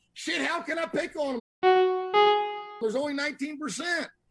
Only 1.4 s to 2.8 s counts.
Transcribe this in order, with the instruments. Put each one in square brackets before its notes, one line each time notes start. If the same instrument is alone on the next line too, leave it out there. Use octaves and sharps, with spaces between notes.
[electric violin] F#4
G#4